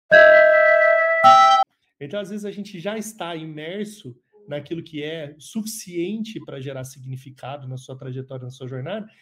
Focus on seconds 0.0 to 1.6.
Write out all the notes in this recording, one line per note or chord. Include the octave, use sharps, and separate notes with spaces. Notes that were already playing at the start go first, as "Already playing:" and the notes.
D#5 E5 G6 G#6
G5 E6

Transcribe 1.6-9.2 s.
Então, às vezes, a gente já está imerso naquilo que é suficiente para gerar significado na sua trajetória, na sua jornada,